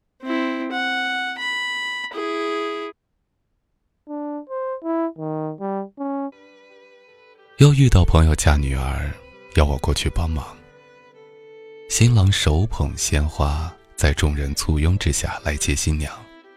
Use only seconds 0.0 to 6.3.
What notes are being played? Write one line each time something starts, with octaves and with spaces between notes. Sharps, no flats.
C4 E4
F#5
B5
E4 G#4
D4
C5
E4
D#3
G3
C#4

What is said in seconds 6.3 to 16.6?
又遇到朋友嫁女儿，要我过去帮忙。新郎手捧鲜花，在众人簇拥之下来接新娘，